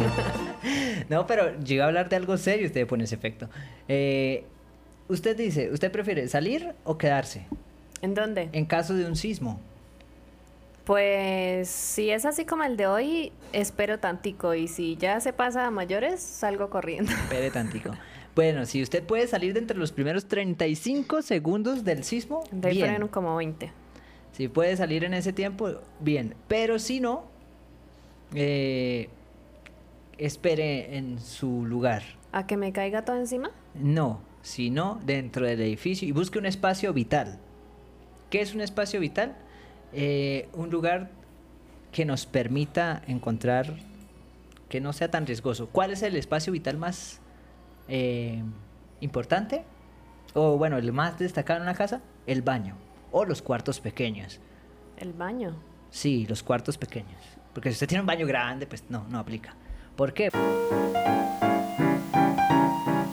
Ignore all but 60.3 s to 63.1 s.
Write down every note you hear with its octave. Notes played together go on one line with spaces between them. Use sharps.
A2 G3 C#4 A#4
A2 G3 C#4
F5
A2 G3 C#4 G5
A2 G3 C#4 F5
C#3 E3 G3 C#4
C#3 E3 G3 C#4 G5
G5
C#3 E3 G3 C#4 A#5
C#3 E3 G3 C#4